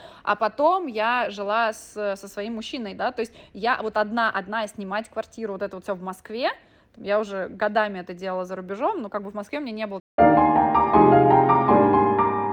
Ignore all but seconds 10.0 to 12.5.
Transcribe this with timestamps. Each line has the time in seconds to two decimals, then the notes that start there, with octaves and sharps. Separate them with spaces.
10.18 D#3 A#3 D4 D5 F5
10.37 G#5 C6
10.56 G5 A#5
10.74 A#5 D6
10.93 C3 F3 G#3 D#4 G#5 C6
11.12 F5 G#5
11.30 G5 A#5
11.49 A#5 D6
11.68 G#2 G3 A#3 D4 G#5 C6
11.93 G#5 C6
12.18 A#5 D6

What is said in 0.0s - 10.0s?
а потом я жила с, со своим мужчиной, да, то есть я вот одна, одна снимать квартиру, вот это вот все в Москве, я уже годами это делала за рубежом, но как бы в Москве мне не было